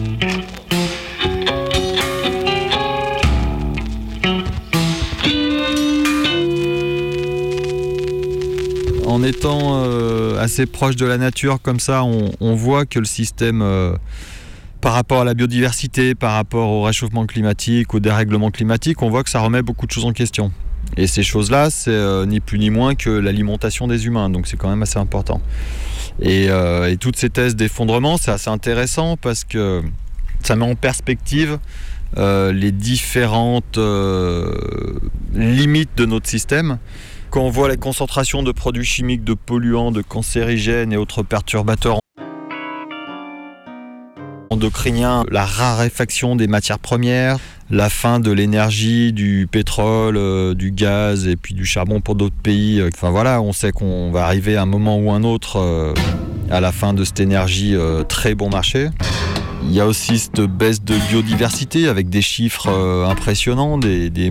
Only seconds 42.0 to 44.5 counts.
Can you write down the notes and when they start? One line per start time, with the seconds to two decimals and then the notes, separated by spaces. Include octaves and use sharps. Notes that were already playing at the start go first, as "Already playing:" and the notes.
42.17 C#3 E3 D#4 G4
42.51 E4 B4 C#5
42.91 D5 F5
43.07 F#3 B3 C#4 D4
43.66 B3 D#4
44.17 G2 C#3 C5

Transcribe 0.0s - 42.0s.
En étant euh, assez proche de la nature comme ça, on, voit que le système, euh, par rapport à la biodiversité, par rapport au réchauffement climatique, au dérèglement climatique, on voit que ça remet beaucoup de choses en question. Et ces choses-là, c'est euh, ni plus ni moins que l'alimentation des humains, donc c'est quand même assez important. Et, toutes ces thèses d'effondrement, c'est assez intéressant parce que ça met en perspective les différentes limites de notre système. Quand on voit les concentrations de produits chimiques, de polluants, de cancérigènes et autres perturbateurs